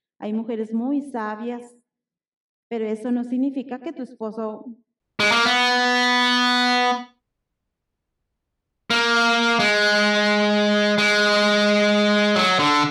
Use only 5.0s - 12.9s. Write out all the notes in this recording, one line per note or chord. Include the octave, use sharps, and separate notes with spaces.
G#3
A#3
B3
A#3
G#3
G#3
F#3
D3